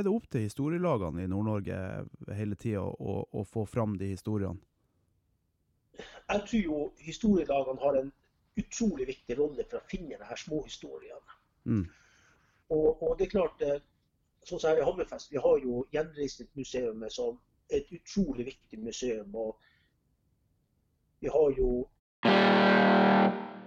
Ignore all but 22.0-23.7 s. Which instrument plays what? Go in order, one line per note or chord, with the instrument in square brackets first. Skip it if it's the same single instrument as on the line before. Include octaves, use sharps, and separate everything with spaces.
[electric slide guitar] A#2 G3